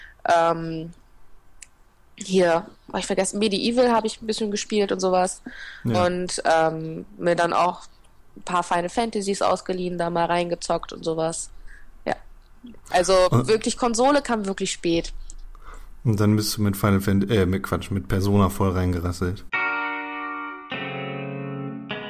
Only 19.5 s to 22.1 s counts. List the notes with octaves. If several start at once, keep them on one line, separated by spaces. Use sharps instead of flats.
D4 F#4 A#4
C#3 F#3 A3 C4
G#3 B3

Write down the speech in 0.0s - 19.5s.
ähm, hier, hab ich vergessen, Medieval habe ich ein bisschen gespielt und sowas. Ja. Und ähm, mir dann auch ein paar Final Fantasies ausgeliehen, da mal reingezockt und sowas. Ja. Also Und- wirklich, Konsole kam wirklich spät. Und dann bist du mit Final Fantasy, äh, mit Quatsch, mit Persona voll reingerasselt.